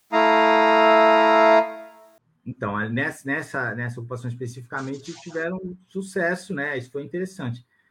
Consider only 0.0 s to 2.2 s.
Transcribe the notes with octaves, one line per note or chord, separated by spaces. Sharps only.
A3 E4 F5 A#5 D#6